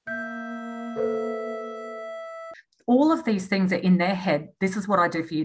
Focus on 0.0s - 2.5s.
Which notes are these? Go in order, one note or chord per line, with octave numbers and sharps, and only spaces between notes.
A#3 E5 G6
A4 B4 C5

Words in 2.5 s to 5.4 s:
all of these things are in their head this is what i do for you